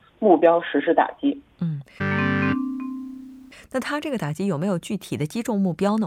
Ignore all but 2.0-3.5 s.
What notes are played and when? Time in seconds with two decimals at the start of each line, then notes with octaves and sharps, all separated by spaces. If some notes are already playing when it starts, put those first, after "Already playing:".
Already playing: G2 D3 G3
2.12 A#3
2.19 C4
2.42 C4
2.49 D4
2.80 C4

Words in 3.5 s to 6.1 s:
那他这个打击有没有具体的击中目标呢？